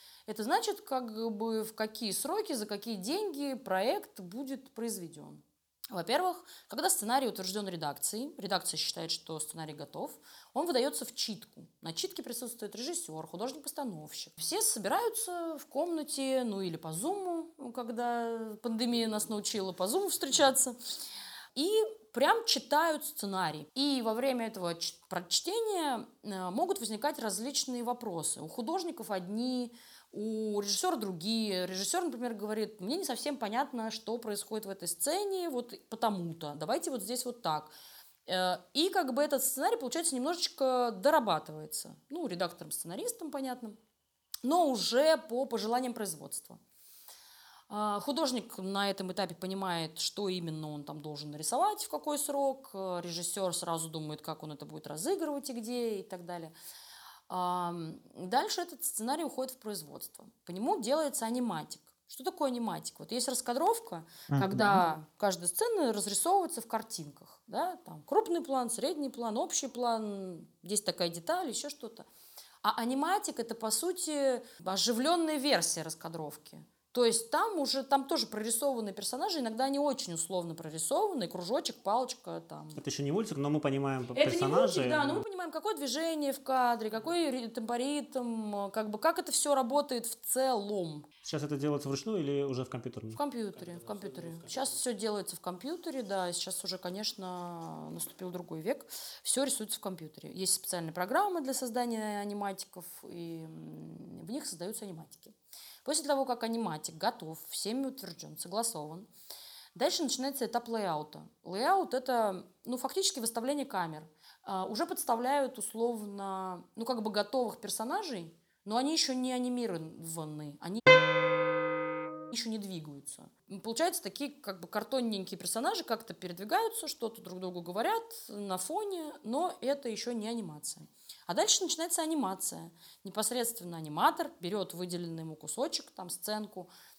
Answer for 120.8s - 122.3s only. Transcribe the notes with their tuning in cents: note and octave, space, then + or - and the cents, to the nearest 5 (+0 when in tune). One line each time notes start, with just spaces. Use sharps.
D#3 +0 C5 -40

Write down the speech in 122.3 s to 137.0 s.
еще не двигаются. Получается, такие как бы картонненькие персонажи как-то передвигаются, что-то друг другу говорят на фоне, но это еще не анимация. А дальше начинается анимация. Непосредственно аниматор берет выделенный ему кусочек, там сценку,